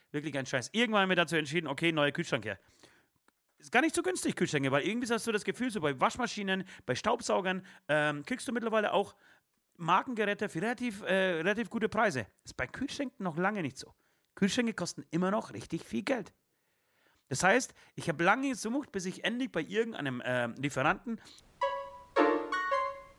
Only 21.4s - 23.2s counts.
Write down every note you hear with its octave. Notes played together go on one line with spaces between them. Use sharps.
C#5 B5
D4 D#4 F4 A4 A#4 C#5
C#6 F#6 A#6
C#5 C6 C7